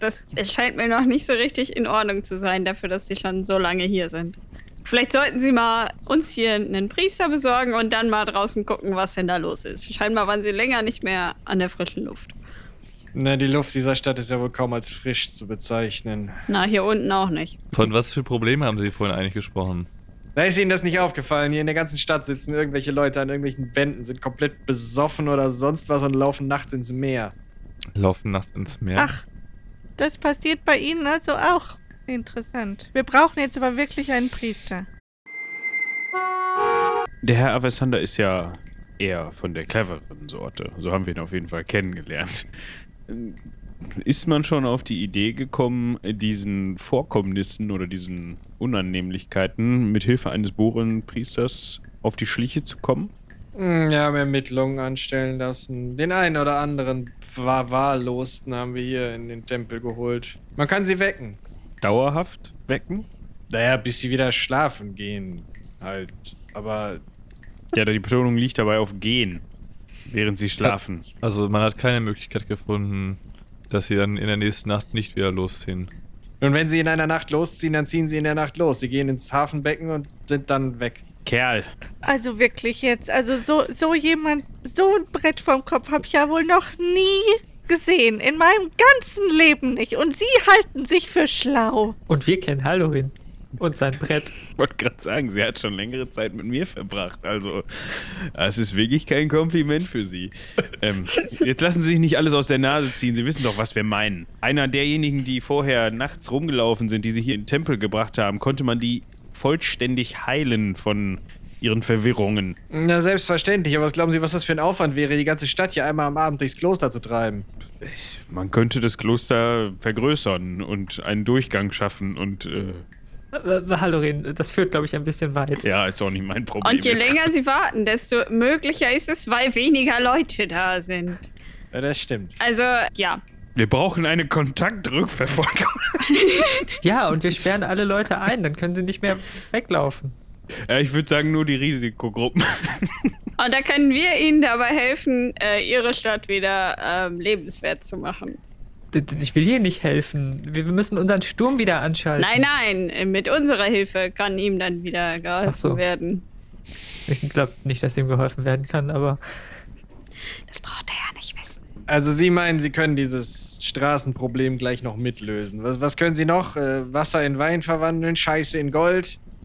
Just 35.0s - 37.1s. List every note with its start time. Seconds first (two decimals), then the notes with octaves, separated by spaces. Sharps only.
35.30 C7
36.13 F#4
36.57 G#4 A#4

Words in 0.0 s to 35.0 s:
Das scheint mir noch nicht so richtig in Ordnung zu sein, dafür, dass Sie schon so lange hier sind. Vielleicht sollten Sie mal uns hier einen Priester besorgen und dann mal draußen gucken, was denn da los ist. Scheinbar waren Sie länger nicht mehr an der frischen Luft. Na, die Luft dieser Stadt ist ja wohl kaum als frisch zu bezeichnen. Na, hier unten auch nicht. Von was für Problemen haben Sie vorhin eigentlich gesprochen? Da ist Ihnen das nicht aufgefallen. Hier in der ganzen Stadt sitzen irgendwelche Leute an irgendwelchen Wänden, sind komplett besoffen oder sonst was und laufen nachts ins Meer. Laufen nachts ins Meer? Ach, das passiert bei Ihnen also auch. Interessant. Wir brauchen jetzt aber wirklich einen Priester.